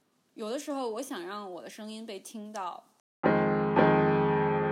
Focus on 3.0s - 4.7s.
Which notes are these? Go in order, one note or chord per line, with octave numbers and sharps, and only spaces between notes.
F2 D#3 G#3
F2 D#3 G#3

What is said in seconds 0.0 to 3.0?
有的时候我想让我的声音被听到，